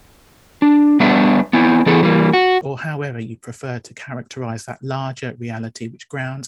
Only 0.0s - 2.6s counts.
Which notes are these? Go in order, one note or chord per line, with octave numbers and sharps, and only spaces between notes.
D4
G3 B3 D4 B4 E5
B3 C4 E4
E3 B3 E4 G#4 A4
E3 G3 A#3
F#4